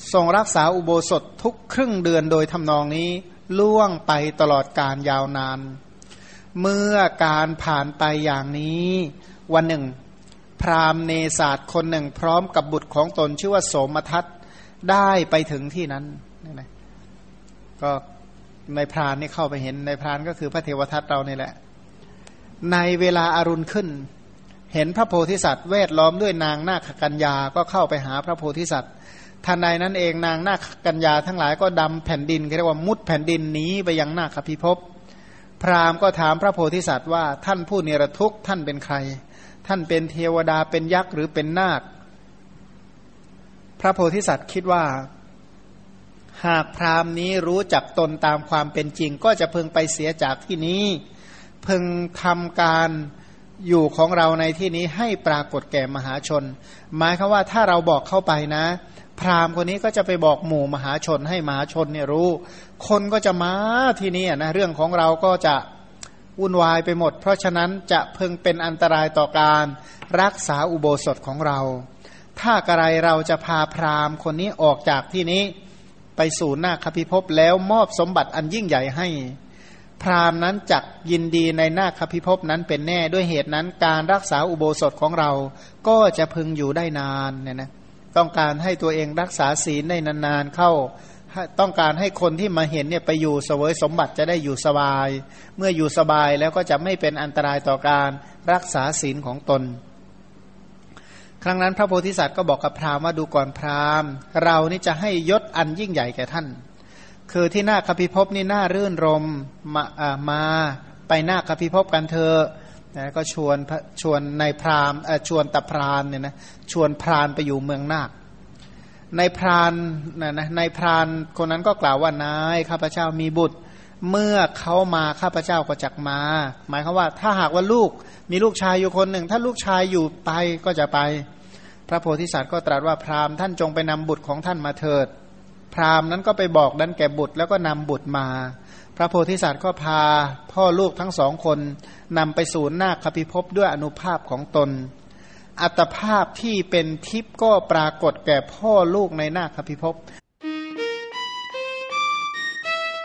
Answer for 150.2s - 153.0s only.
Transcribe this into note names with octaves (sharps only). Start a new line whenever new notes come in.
D#4
A#4
B5
C5
D6
A#6
E5